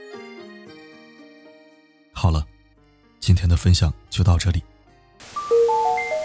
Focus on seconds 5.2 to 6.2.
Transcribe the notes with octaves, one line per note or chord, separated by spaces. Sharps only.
D6
A#4
A5
F#5
C7
D#5